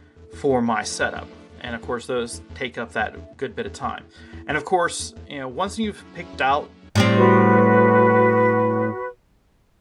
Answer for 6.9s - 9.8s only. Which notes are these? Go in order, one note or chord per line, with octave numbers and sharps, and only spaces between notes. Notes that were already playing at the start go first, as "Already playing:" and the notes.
A2 G3 C4
F#4 B4